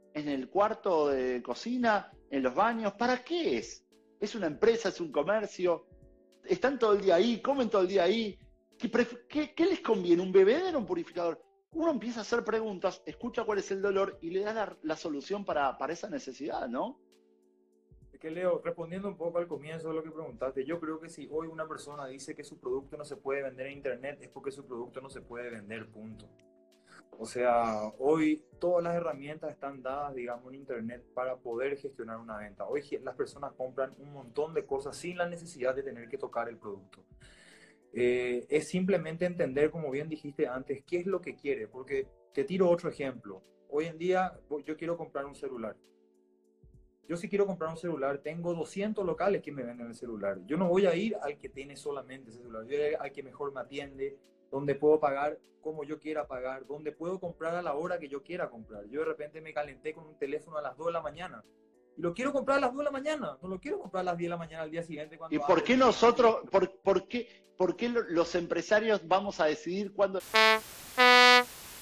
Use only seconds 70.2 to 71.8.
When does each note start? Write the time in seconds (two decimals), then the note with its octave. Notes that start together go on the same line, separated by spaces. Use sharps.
70.34 A3
70.99 B3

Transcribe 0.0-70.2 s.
¿En el cuarto de cocina? ¿En los baños? ¿Para qué es? ¿Es una empresa? ¿Es un comercio? ¿Están todo el día ahí? ¿Comen todo el día ahí? ¿Qué, les conviene? ¿Un bebé o un purificador? uno empieza a hacer preguntas, escucha cuál es el dolor y le da la, solución para, esa necesidad, ¿no? Es que Leo, respondiendo un poco al comienzo de lo que preguntaste, yo creo que si hoy una persona dice que su producto no se puede vender en Internet, es porque su producto no se puede vender, punto. O sea, hoy todas las herramientas están dadas, digamos, en Internet para poder gestionar una venta. Hoy las personas compran un montón de cosas sin la necesidad de tener que tocar el producto. Eh, es simplemente entender, como bien dijiste antes, qué es lo que quiere. Porque te tiro otro ejemplo. Hoy en día yo quiero comprar un celular. Yo si quiero comprar un celular, tengo 200 locales que me venden el celular. Yo no voy a ir al que tiene solamente ese celular. Yo voy al que mejor me atiende, donde puedo pagar como yo quiera pagar, donde puedo comprar a la hora que yo quiera comprar. Yo de repente me calenté con un teléfono a las 2 de la mañana y lo quiero comprar a las 2 de la mañana, no lo quiero comprar a las 10 de la mañana al día siguiente. ¿Y por qué nosotros, por, por, qué, por qué los empresarios vamos a decidir cuándo